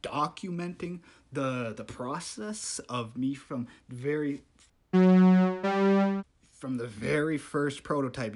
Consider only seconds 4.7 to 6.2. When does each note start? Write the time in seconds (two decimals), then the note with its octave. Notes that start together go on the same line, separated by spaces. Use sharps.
4.93 F#3
5.63 G3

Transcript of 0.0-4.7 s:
documenting the the process of me from very